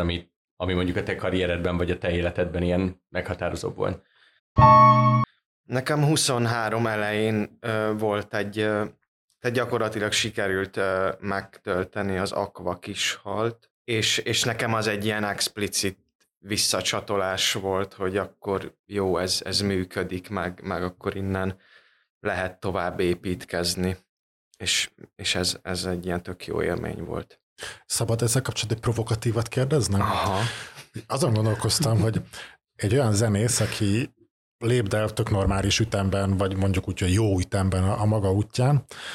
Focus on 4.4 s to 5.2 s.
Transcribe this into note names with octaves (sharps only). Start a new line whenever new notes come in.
B2 A3 D4 D#5 A5 C#6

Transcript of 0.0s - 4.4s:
ami, ami mondjuk a te karrieredben vagy a te életedben ilyen meghatározó volt?